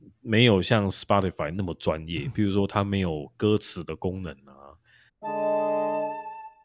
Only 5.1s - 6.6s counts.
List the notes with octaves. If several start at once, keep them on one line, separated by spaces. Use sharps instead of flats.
D3 G#3 D#5 A5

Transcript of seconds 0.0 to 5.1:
没有像 Spotify 那么专业，比如说它没有歌词的功能啊，